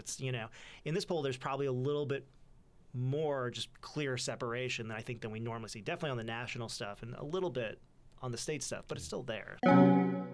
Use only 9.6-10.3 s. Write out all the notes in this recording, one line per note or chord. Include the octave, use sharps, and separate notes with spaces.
C3 F#3 B3 C#4